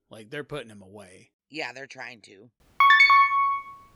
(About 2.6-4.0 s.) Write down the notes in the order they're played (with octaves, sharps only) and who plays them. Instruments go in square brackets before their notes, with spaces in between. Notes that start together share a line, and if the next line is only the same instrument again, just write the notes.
[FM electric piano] C#6
A6
C#7
C#6